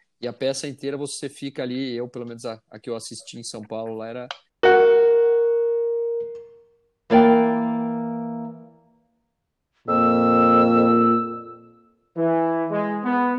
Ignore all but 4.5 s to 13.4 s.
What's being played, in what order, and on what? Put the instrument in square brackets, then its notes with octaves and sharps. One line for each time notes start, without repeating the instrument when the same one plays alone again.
[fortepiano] F#4 F#5 [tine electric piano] A#4
[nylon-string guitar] E3 A#3 D5 G5
[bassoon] F2 [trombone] A#2 [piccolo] E6
[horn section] E3
G#3
B3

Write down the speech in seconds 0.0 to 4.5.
E a peça inteira você fica ali, eu pelo menos a, a que eu assisti em São Paulo lá era,